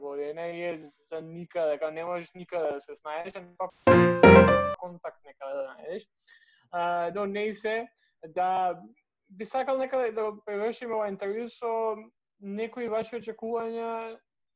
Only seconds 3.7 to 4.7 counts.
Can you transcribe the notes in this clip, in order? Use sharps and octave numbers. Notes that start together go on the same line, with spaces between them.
A#2 F3 C5
F2 C3 G3 A#4
C5
D5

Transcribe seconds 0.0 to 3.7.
година и е за никаде, дека не можеш никаде да се снајдеш, па